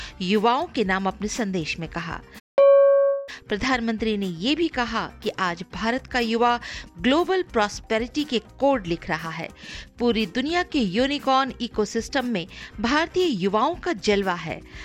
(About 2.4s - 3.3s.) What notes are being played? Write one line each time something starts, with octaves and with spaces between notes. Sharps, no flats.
C#5